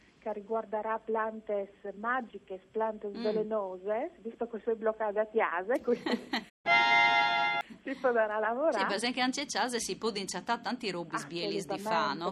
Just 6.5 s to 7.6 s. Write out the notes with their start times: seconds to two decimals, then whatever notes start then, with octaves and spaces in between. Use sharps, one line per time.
6.67 F5 G#5 A#5 C6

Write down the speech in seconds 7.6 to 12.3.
si potrà lavorare. Sì, per esempio anche a Tiase si può inciattare tanti robi sbielis di fa, no?